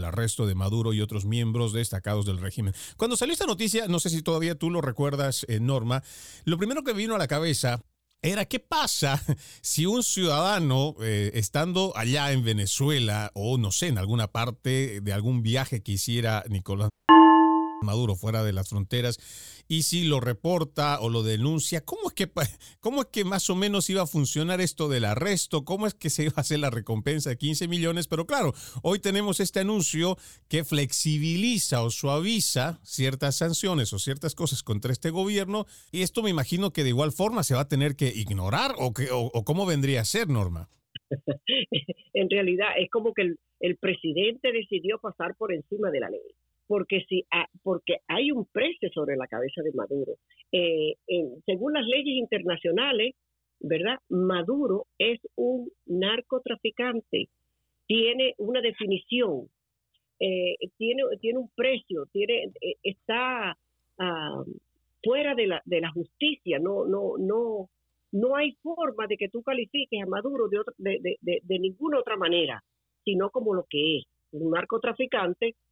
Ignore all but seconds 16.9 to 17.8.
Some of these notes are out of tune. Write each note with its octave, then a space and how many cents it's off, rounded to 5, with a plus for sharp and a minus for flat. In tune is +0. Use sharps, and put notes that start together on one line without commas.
E4 -40 C6 +20